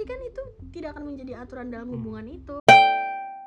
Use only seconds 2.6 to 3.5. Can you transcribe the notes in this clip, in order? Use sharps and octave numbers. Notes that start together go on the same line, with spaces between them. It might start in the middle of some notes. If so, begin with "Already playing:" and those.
G5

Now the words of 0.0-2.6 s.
kan itu tidak akan menjadi aturan dalam hubungan itu